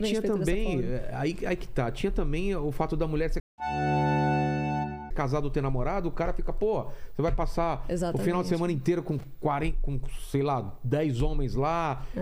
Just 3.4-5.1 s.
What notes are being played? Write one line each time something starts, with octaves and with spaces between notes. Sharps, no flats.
D2 F#5 A5